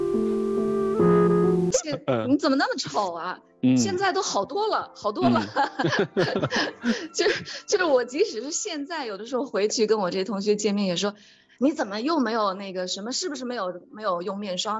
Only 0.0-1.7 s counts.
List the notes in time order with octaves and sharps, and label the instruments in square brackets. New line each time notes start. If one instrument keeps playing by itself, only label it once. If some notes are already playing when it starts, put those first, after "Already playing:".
Already playing: [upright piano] F4 [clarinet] G4
[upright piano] A3
A3
[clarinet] A4
[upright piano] F3 [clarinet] G#4
[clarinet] G#4
[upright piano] F#4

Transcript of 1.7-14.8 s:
现 你怎么那么丑啊？现在都好多了，好多了，就是就是我即使是现在有的时候回去跟我这些同学见面也说。你怎么又没有那个什么？是不是没有没有用面霜？